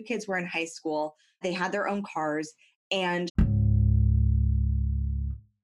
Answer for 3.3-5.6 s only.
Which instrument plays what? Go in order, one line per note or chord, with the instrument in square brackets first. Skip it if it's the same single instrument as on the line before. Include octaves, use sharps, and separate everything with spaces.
[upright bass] C#2 G#2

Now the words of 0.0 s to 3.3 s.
kids were in high school. They had their own cars and